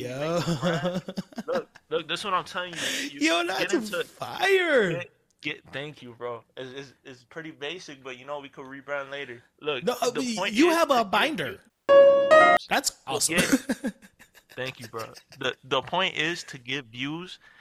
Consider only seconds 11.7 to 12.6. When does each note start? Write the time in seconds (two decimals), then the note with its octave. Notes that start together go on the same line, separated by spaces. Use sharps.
11.89 C#5
12.31 D#5
12.41 F5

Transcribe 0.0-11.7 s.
Yo, Make a brand. look, look, this is what I'm telling you. you yo, get that's into- fire. Get, get, thank you, bro. It's, it's, it's pretty basic, but you know we could rebrand later. Look, No, uh, the point you is have a binder.